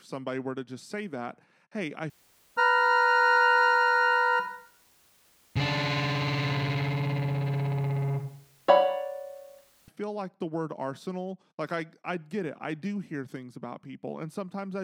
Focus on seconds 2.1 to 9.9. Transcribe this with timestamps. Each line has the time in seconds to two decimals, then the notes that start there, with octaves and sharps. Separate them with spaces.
2.57 B4 A#5 F6
5.56 C#3 D4
8.68 C#5 D5 F#5 A#5 B5